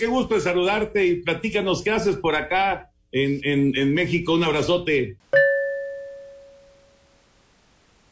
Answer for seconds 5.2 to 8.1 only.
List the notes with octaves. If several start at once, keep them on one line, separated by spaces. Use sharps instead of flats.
C#5 A6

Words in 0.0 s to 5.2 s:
Qué gusto de saludarte y platícanos qué haces por acá en, México. Un abrazote.